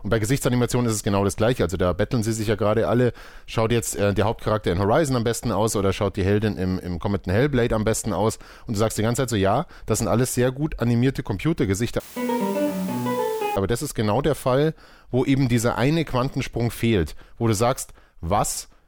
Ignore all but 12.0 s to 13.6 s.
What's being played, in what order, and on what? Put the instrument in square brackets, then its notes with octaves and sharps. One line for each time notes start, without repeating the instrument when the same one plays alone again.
[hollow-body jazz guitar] B3
A#4
G3
D4
F#2
B2
B4
A4
G#4